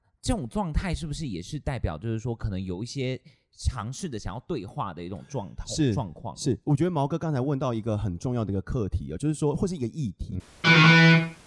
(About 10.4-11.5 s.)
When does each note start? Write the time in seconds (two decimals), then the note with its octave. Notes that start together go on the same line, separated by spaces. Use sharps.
10.65 E3
10.74 D#3
10.84 E3